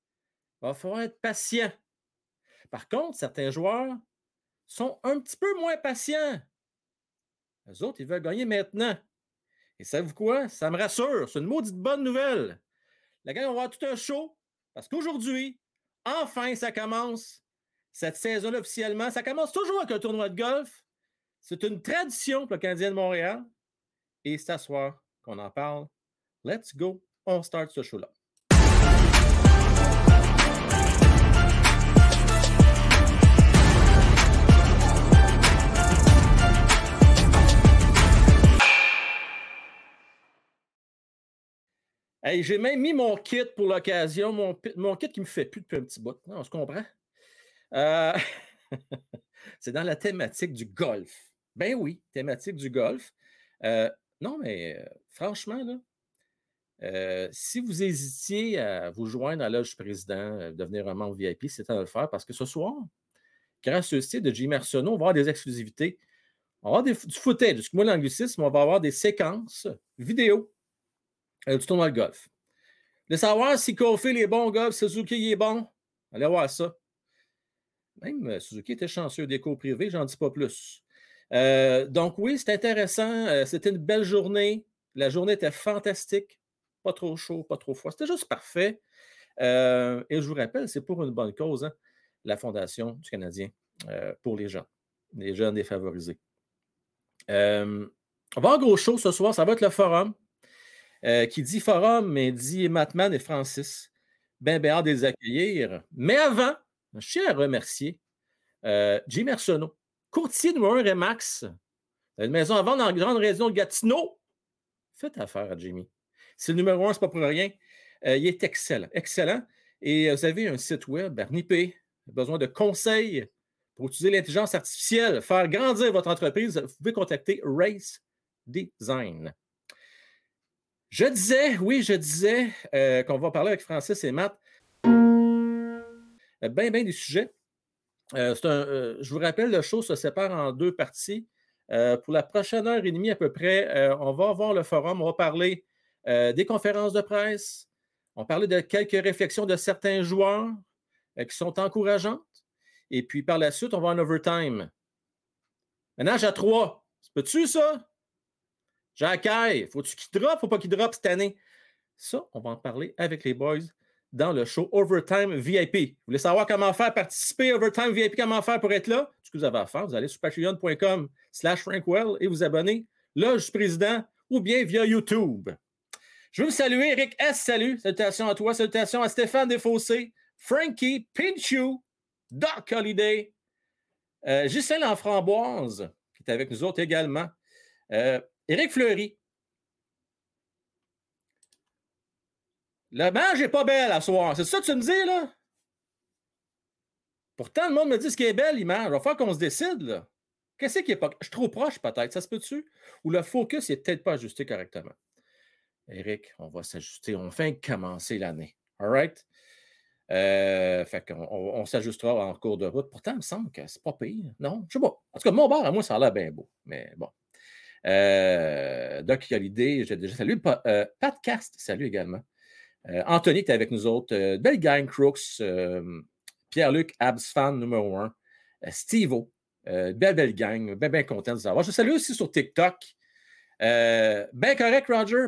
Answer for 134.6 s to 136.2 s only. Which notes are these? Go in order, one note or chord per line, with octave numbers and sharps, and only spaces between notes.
A#3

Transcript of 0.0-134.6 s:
Il va falloir être patient. Par contre, certains joueurs sont un petit peu moins patients. Les autres, ils veulent gagner maintenant. Et savez-vous quoi? Ça me rassure. C'est une maudite bonne nouvelle. La gang, on va avoir tout un show parce qu'aujourd'hui, enfin, ça commence. Cette saison officiellement, ça commence toujours avec un tournoi de golf. C'est une tradition pour le Canadien de Montréal. Et c'est à soir qu'on en parle. Let's go. On start ce show-là. J'ai même mis mon kit pour l'occasion, mon, kit qui me fait plus depuis un petit bout. on se comprend? Euh, c'est dans la thématique du golf. Ben oui, thématique du golf. Euh, non, mais euh, franchement, là, si vous hésitiez à vous joindre à l'âge président, devenir un membre VIP, c'est à le faire parce que ce soir, grâce au site de Jim Arsenault, on va avoir des exclusivités. On va avoir du footage, excuse-moi l'anglicisme, on va avoir des séquences vidéo du tournoi de golf. De savoir si Kofi est bon golf, Suzuki est bon, allez voir ça. Même euh, Suzuki était chanceux des cours privés, j'en dis pas plus. Euh, donc oui, c'est intéressant. Euh, c'était une belle journée. La journée était fantastique. Pas trop chaud, pas trop froid. C'était juste parfait. et je vous rappelle, c'est pour une bonne cause, hein, la Fondation du Canadien pour les gens, les jeunes défavorisés. on va un gros show ce soir. Ça va être le forum. Euh, qui dit forum, mais dit Matman et Francis. Ben, ben, hâte de les accueillir. Mais avant, je tiens à remercier euh, Jimmy Arsenault, courtier numéro 1 Remax. Une maison à vendre dans la grande région de Gatineau. Faites affaire à Jimmy. C'est le numéro un, c'est pas pour rien. Euh, il est excellent, excellent. Et vous avez un site web, Bernipe, besoin de conseils pour utiliser l'intelligence artificielle, faire grandir votre entreprise, vous pouvez contacter Race Design. Je disais, oui, je disais euh, qu'on va parler avec Francis et Matt